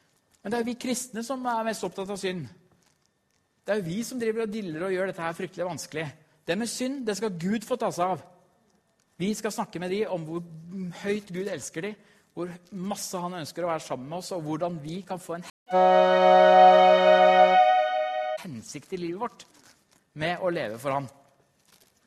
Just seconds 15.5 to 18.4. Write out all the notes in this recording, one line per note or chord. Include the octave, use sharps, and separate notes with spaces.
F#3 D#5 F#5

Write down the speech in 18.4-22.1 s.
hensikt i livet vårt med å leve for han.